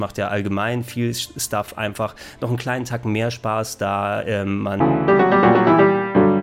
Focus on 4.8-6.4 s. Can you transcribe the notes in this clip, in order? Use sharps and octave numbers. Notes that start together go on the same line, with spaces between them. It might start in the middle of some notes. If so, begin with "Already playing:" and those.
Already playing: D2 C#3 E3
G3 G4
F#3 F#4
G3 G4
A#2 F#3 G3 F#4
F#3 F#4
E3 E4
G3 G4
G2 D3 F#3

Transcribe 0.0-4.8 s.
macht ja allgemein viel Stuff einfach noch einen kleinen Tag mehr Spaß, da äh, man